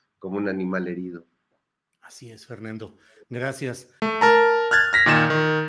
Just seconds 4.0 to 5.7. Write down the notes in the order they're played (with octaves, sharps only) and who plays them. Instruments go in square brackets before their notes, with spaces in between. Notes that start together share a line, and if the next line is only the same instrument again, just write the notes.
[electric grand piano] A3
A#4 A5 A#5
F6 F#6 G#6 A6
F6 A#6 B6
A#2 D#3 A6 E7
D#3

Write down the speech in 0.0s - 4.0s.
como un animal herido. Así es, Fernando. Gracias.